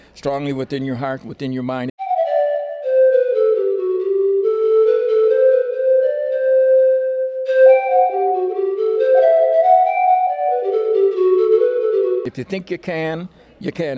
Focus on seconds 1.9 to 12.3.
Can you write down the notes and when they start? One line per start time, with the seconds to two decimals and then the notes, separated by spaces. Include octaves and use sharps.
1.99 G5
2.07 F#5
2.16 E5
2.25 D5
2.83 C5
3.11 B4
3.34 A4
3.55 G4
3.76 F#4
3.98 G4
4.42 A4
4.86 B4
5.08 A4
5.28 C5
5.50 B4
5.72 C5
6.01 D5
6.31 C5
7.46 C5
7.67 G5
7.89 F#5
8.10 G4
8.32 F#4
8.49 A4
8.54 G4
8.76 A4
8.98 C5
9.15 F#5
9.20 E5
9.52 E5
9.62 F#5
9.85 G5
10.07 F#5
10.28 D5
10.50 B4
10.63 G4
10.71 A4
10.93 G4
11.10 G4
11.15 F#4
11.37 A4
11.51 A4
11.59 B4
11.80 A4
11.91 G4
12.02 F#4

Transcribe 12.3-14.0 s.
If you think you can, you can.